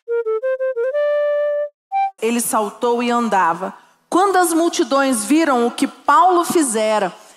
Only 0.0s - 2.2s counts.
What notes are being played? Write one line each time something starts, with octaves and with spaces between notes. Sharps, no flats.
A#4
A4
C5
C5
A#4
C5
D5
G5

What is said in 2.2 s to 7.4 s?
Ele saltou e andava. Quando as multidões viram o que Paulo fizera,